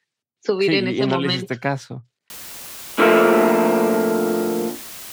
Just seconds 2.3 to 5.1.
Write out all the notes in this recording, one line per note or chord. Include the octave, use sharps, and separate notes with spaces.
A#2 D3 F3 A3 A#3 C4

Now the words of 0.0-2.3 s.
subir en ese no momento. Le hiciste caso.